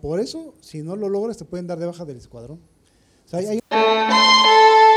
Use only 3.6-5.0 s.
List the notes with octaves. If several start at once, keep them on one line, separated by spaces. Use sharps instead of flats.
A3
C6
A4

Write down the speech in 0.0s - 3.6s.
por eso, si no lo logras, te pueden dar de baja del escuadrón. Hay